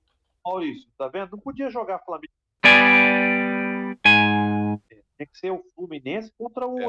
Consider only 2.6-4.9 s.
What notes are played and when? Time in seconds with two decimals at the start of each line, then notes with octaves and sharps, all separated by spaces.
2.64 G3 B3 D5 G#5
4.05 G#2 G#5